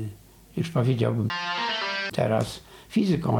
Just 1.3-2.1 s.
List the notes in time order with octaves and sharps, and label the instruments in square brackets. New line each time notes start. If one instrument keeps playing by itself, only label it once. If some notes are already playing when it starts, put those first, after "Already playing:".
Already playing: [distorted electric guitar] F3
A#3
A3
G3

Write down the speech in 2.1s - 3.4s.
teraz, fizyką